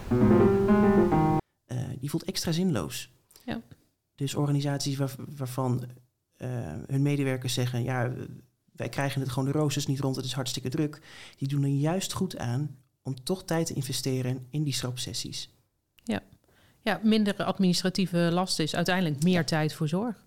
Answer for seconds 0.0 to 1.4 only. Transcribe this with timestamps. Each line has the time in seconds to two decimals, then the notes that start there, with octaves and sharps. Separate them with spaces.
0.11 B2
0.21 G#2
0.30 F3
0.40 G3
0.68 G#3
0.83 G3
0.97 F3
1.12 D#3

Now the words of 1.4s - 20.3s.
uh, die voelt extra zinloos. Ja. Dus organisaties waar, waarvan hun medewerkers zeggen, ja, wij krijgen het gewoon de roosters niet rond, het is hartstikke druk, die doen er juist goed aan om toch tijd te investeren in die schrapsessies. Ja. ja, minder administratieve last is uiteindelijk meer tijd voor zorg.